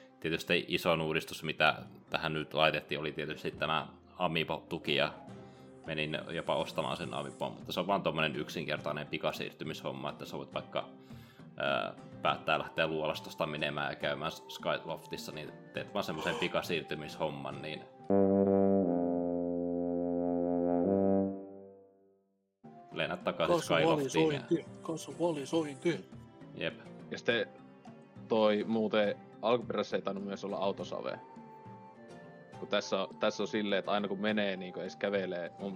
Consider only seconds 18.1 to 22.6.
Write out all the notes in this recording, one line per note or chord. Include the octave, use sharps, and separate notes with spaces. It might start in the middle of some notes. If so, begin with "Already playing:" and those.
Already playing: G2
G2
F2
G2